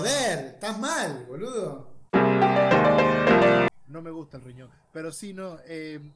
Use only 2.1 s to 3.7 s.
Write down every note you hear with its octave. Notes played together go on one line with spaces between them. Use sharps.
C2 C3 G3 A#3 G#4
G4
D5
D#2 D#3 G#3 C5
D5
C5
C2 C3 F3 A#3 C5
D5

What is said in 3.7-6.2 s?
No me gusta el riñón. Pero sí, no, eh,